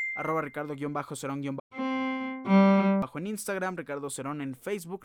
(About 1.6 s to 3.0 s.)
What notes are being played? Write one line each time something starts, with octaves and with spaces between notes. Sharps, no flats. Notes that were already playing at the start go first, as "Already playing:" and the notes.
C4
G3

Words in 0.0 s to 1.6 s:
Arroba Ricardo-Cerón-